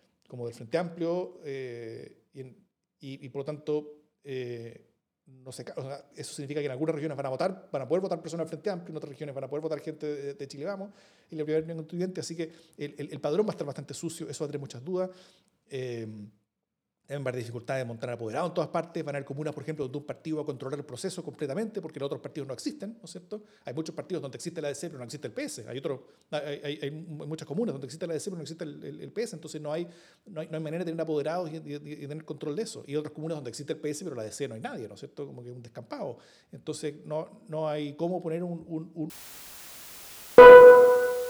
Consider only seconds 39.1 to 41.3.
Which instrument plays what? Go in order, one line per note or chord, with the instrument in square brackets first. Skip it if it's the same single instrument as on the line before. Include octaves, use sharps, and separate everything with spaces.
[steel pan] B4